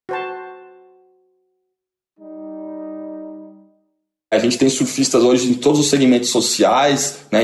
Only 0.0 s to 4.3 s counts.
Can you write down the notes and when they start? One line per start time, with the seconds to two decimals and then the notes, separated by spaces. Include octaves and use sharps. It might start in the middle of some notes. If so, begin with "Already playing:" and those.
0.09 F#4 C5 A5
2.19 G3 D#4